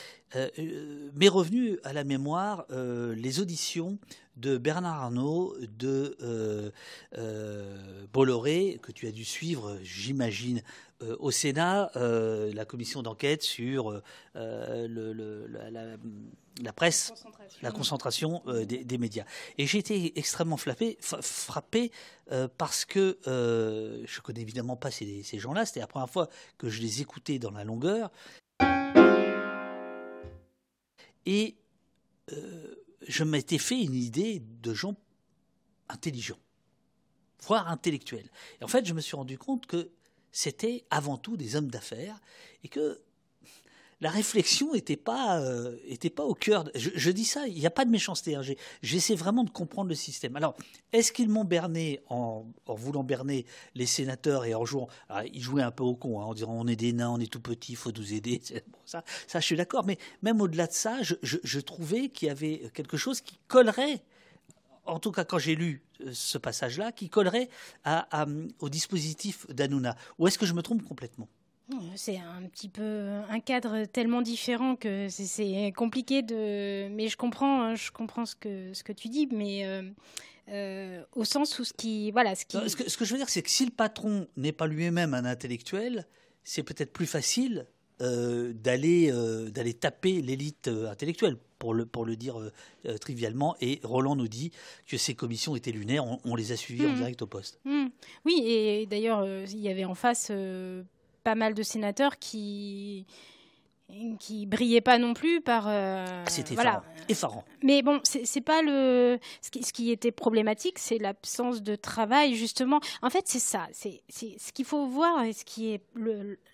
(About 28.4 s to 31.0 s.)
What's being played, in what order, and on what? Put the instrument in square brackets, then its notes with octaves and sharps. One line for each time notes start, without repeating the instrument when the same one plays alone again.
[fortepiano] C#4 G5
G3 G#3 C4 D#4 F4 F#4